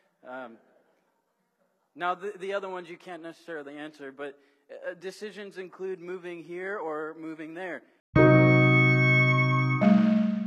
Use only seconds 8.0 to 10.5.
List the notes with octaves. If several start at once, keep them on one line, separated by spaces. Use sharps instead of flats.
C3 F#3 D#4 C#6
G3 A3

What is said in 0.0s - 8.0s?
Um, now, the, the other ones you can't necessarily answer, but uh, decisions include moving here or moving there,